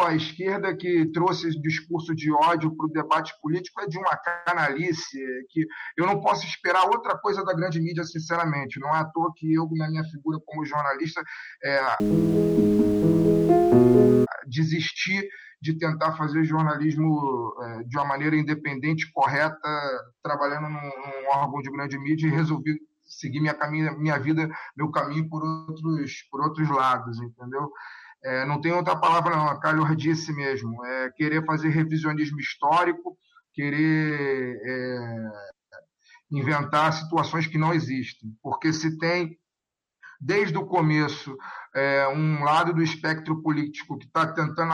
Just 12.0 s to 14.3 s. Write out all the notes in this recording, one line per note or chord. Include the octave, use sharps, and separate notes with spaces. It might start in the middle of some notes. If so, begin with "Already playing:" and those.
Already playing: G#2
E3
G#3
G#2
G#2
E3
G#3
F4
B2
G#3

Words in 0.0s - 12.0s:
a esquerda que trouxe discurso de ódio para o debate político é de uma canalice, que eu não posso esperar outra coisa da grande mídia, sinceramente. Não é à toa que eu, na minha figura como jornalista, é,